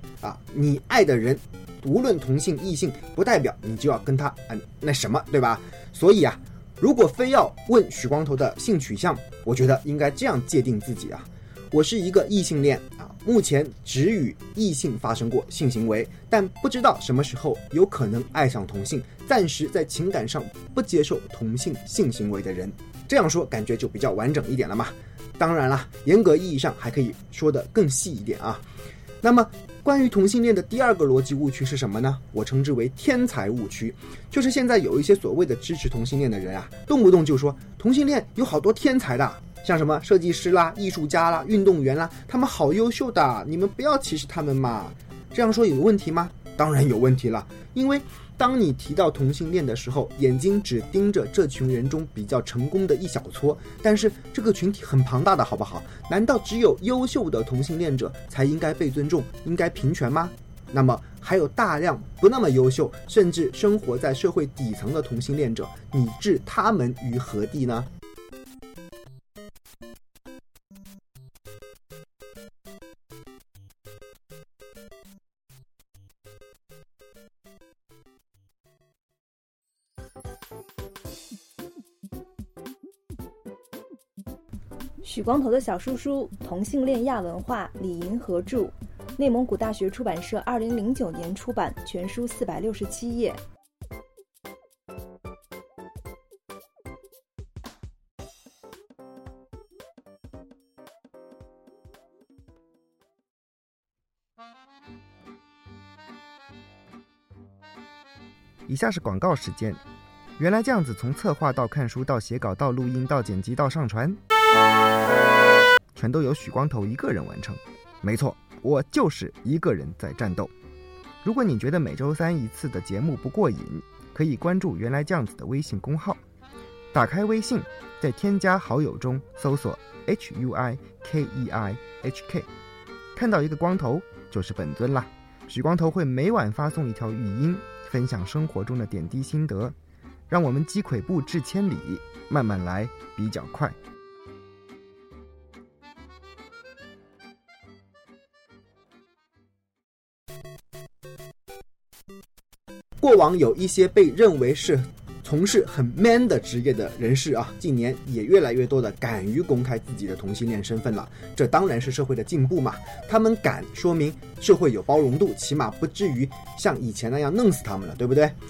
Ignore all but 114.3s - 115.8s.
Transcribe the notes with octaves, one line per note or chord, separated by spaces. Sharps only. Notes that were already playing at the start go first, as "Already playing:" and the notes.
Already playing: A4
A2 A3 C#4
B2 A3 C#4 B4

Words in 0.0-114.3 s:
啊，你爱的人，无论同性异性，不代表你就要跟他嗯那什么，对吧？所以啊，如果非要问许光头的性取向，我觉得应该这样界定自己啊，我是一个异性恋啊。目前只与异性发生过性行为，但不知道什么时候有可能爱上同性。暂时在情感上不接受同性性行为的人，这样说感觉就比较完整一点了嘛。当然了，严格意义上还可以说得更细一点啊。那么，关于同性恋的第二个逻辑误区是什么呢？我称之为天才误区，就是现在有一些所谓的支持同性恋的人啊，动不动就说同性恋有好多天才的。像什么设计师啦、艺术家啦、运动员啦，他们好优秀的，你们不要歧视他们嘛。这样说有问题吗？当然有问题了。因为当你提到同性恋的时候，眼睛只盯着这群人中比较成功的一小撮，但是这个群体很庞大的，好不好？难道只有优秀的同性恋者才应该被尊重、应该平权吗？那么还有大量不那么优秀，甚至生活在社会底层的同性恋者，你置他们于何地呢？许光头的小叔叔《同性恋亚文化》，李银河著，内蒙古大学出版社二零零九年出版，全书四百六十七页。以下是广告时间。原来这样子，从策划到看书到写稿到录音到剪辑到上传。